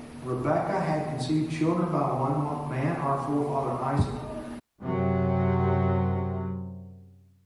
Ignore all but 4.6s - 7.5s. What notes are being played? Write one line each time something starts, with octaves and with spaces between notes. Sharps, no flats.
F#2 C3 F#3